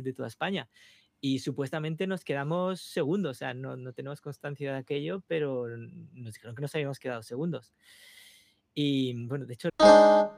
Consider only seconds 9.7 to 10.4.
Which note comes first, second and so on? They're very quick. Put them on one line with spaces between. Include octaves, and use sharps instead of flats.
D#4 G#3 C5 D4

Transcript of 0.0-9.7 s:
de toda España y supuestamente nos quedamos segundos, o sea, no, no, tenemos constancia de aquello, pero nos dijeron que nos habíamos quedado segundos. Y bueno, de hecho